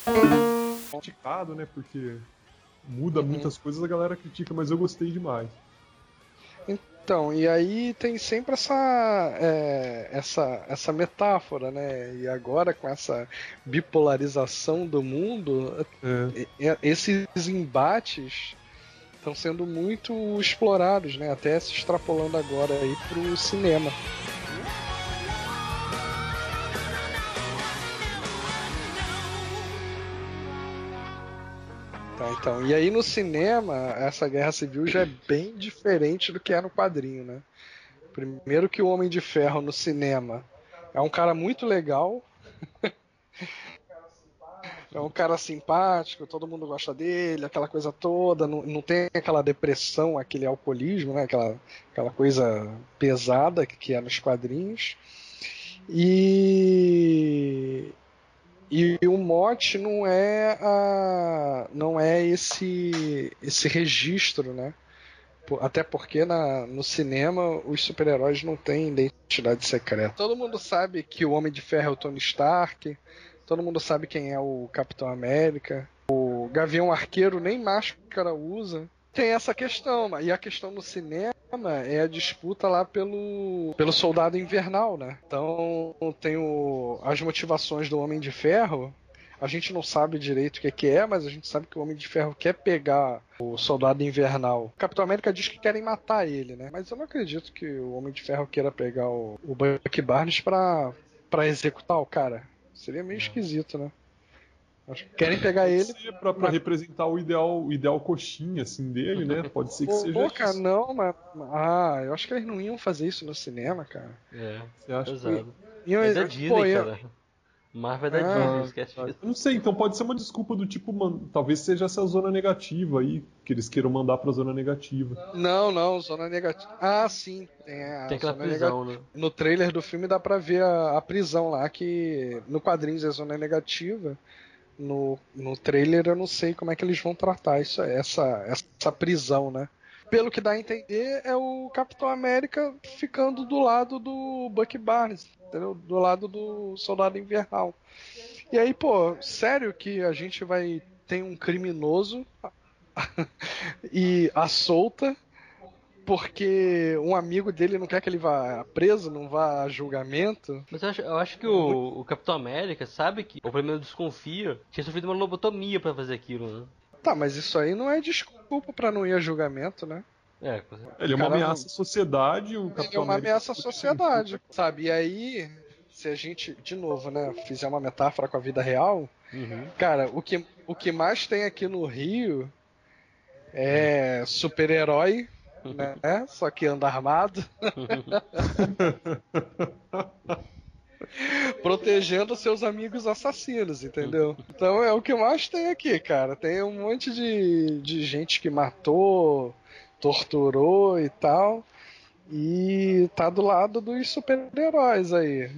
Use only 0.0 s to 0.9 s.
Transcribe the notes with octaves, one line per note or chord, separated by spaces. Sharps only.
A#3
A3
D3
A#3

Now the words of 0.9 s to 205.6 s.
criticado, né? Porque muda uhum. muitas coisas, a galera critica, mas eu gostei demais. Então, e aí tem sempre essa, é, essa, essa metáfora, né? E agora com essa bipolarização do mundo, é. esses embates estão sendo muito explorados, né? Até se extrapolando agora aí pro cinema. Então. E aí no cinema, essa guerra civil já é bem diferente do que é no quadrinho, né? Primeiro que o Homem de Ferro no cinema é um cara muito legal. é um cara simpático, todo mundo gosta dele, aquela coisa toda, não, não tem aquela depressão, aquele alcoolismo, né? Aquela, aquela coisa pesada que é nos quadrinhos. E e o mote não é a, não é esse esse registro, né? Até porque na, no cinema os super-heróis não têm identidade secreta. Todo mundo sabe que o Homem de Ferro é o Tony Stark, todo mundo sabe quem é o Capitão América, o Gavião Arqueiro nem máscara usa. Tem essa questão, e a questão no cinema é a disputa lá pelo, pelo Soldado Invernal, né? Então tem o, as motivações do Homem de Ferro a gente não sabe direito o que, que é, mas a gente sabe que o Homem de Ferro quer pegar o Soldado Invernal. O Capitão América diz que querem matar ele, né? Mas eu não acredito que o Homem de Ferro queira pegar o, o Buck Barnes pra, pra executar o cara. Seria meio é. esquisito, né? Acho que querem pegar Pode ele. Ser pra, pra representar o ideal, o ideal coxinha, assim, dele, né? Pode ser que seja. Pô, cara, não, mas. Ah, eu acho que eles não iam fazer isso no cinema, cara. É, você acha pesado. Que... Iam, é da Disney, pô, cara. Marvel é da ah, Disney, esquece disso. Não sei, então pode ser uma desculpa do tipo, man, talvez seja essa zona negativa aí, que eles queiram mandar pra zona negativa. Não, não, zona negativa. Ah, sim, tem a Tem aquela prisão, né? No trailer do filme dá pra ver a, a, prisão lá, que no quadrinhos é zona negativa. No, no trailer eu não sei como é que eles vão tratar isso, essa, essa prisão, né? pelo que dá a entender, é o Capitão América ficando do lado do Buck Barnes, entendeu? Do lado do Soldado Invernal. E aí, pô, sério que a gente vai ter um criminoso e a solta porque um amigo dele não quer que ele vá preso, não vá a julgamento. Mas eu acho, eu acho que o, o, Capitão América sabe que, ou pelo menos desconfia, tinha sofrido uma lobotomia para fazer aquilo, né? Tá, mas isso aí não é desculpa para não ir a julgamento, né? É, ele é uma ameaça à sociedade. O ele é uma ameaça à sociedade, sabe? E aí, se a gente, de novo, né, fizer uma metáfora com a vida real, uhum. cara, o que, o que mais tem aqui no Rio é super-herói, né? Só que anda armado. protegendo seus amigos assassinos, entendeu? Então é o que mais tem aqui, cara. Tem um monte de, de gente que matou, torturou e tal. E tá do lado dos super-heróis aí.